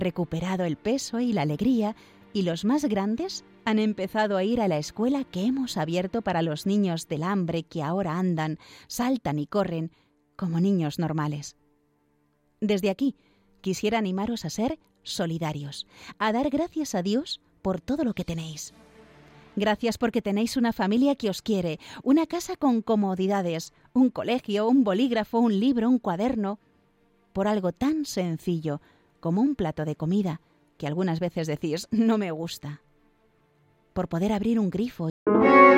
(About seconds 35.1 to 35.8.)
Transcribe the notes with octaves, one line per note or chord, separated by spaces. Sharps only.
G#3
A3
F#3 C4 C#4 F#4 C#5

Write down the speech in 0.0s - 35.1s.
recuperado el peso y la alegría y los más grandes han empezado a ir a la escuela que hemos abierto para los niños del hambre que ahora andan, saltan y corren como niños normales. Desde aquí quisiera animaros a ser solidarios, a dar gracias a Dios por todo lo que tenéis. Gracias porque tenéis una familia que os quiere, una casa con comodidades, un colegio, un bolígrafo, un libro, un cuaderno, por algo tan sencillo como un plato de comida que algunas veces decís no me gusta. Por poder abrir un grifo